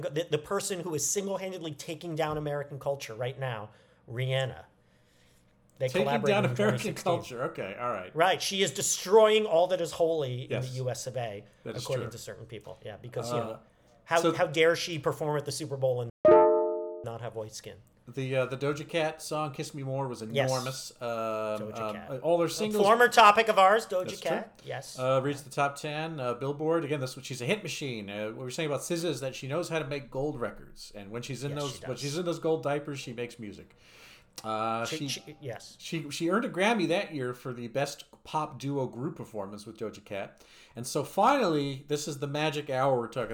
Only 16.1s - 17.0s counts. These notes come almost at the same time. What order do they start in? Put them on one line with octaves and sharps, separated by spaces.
D#5 F4 A4